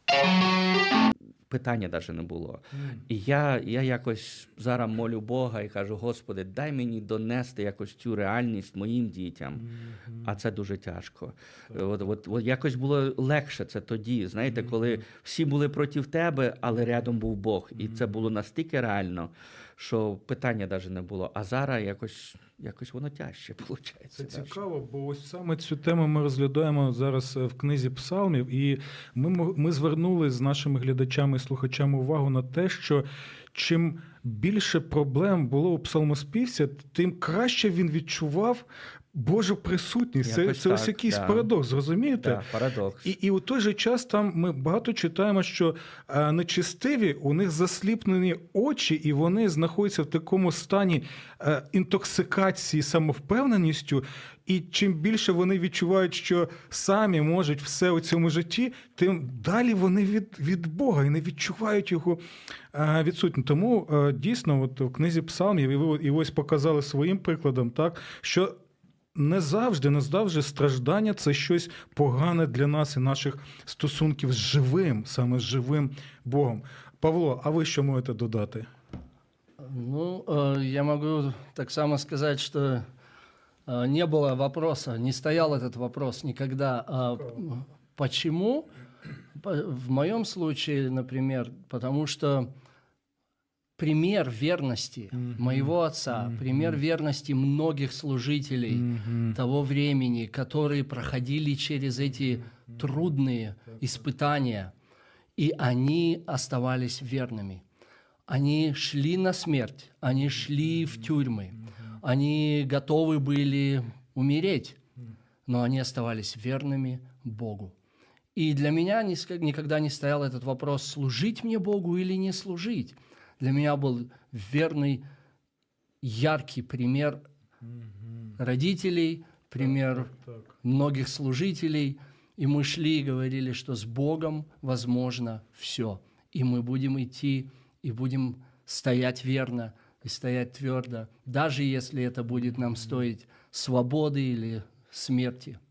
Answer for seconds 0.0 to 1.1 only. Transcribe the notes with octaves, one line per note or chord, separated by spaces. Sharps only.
C#5 F5
F#3
F#3
G4
C3 A3